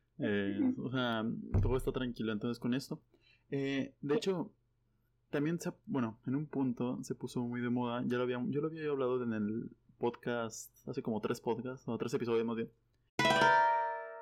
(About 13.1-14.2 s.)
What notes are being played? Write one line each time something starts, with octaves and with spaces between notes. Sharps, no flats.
B4
E5
G5
D5
A#4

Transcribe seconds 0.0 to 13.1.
Eh, o sea, todo está tranquilo entonces con esto. Eh, de hecho, también se, bueno, en un punto se puso muy de moda, ya lo había, yo lo había hablado en el podcast, hace como tres podcasts, o tres episodios más bien,